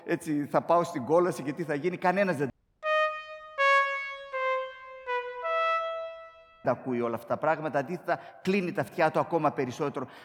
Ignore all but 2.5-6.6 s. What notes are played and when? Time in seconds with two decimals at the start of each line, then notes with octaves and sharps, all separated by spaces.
2.84 D#5
3.58 C#5
4.33 C5
5.07 B4
5.44 E5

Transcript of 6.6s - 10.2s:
τα ακούει όλα αυτά τα πράγματα. Αντίθετα, κλείνει τα αυτιά του ακόμα περισσότερο.